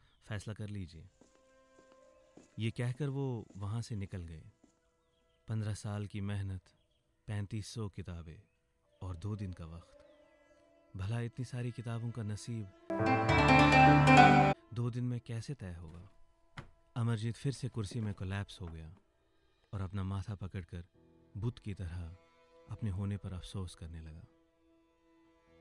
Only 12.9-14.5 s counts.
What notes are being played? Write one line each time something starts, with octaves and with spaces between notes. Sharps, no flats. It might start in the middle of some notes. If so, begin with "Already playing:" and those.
Already playing: G3 E4
A2
C4
D2 E4
D4
C4
D3 D4
C4
D3
C4
G3 B3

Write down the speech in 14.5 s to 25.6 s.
दो दिन में कैसे तय होगा? अमरजीत फिर से कुर्सी में कोलैप्स हो गया। और अपना माथा पकड़कर बुत की तरह अपने होने पर अफसोस करने लगा।